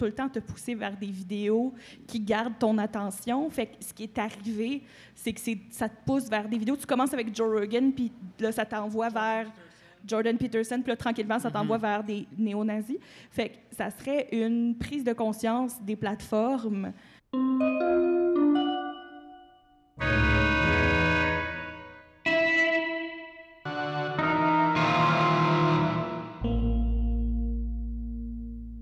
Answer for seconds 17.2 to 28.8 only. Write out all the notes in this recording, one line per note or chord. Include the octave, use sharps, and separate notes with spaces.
C4
D#5
F4
D4
F#5
C#2 A2 D#4 B4 C#5
E2
E4
D3 F#4
E3 D#4 A#4
D#2 A#2 F4
A1 A#3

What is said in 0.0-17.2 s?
le temps te pousser vers des vidéos qui gardent ton attention. Fait que ce qui est arrivé, c'est que ça te pousse vers des vidéos. Tu commences avec Joe Rogan, puis là, ça t'envoie vers Jordan Peterson, puis là, tranquillement, ça t'envoie vers des néo-nazis. Fait que ça serait une prise de conscience des plateformes.